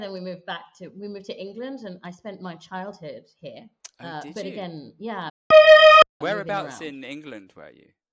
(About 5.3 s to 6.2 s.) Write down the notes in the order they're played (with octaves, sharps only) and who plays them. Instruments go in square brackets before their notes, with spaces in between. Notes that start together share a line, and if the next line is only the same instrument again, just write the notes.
[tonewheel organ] D#5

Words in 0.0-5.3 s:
Then we moved back to we moved to England, and I spent my childhood here. Oh, uh, but you? again, yeah.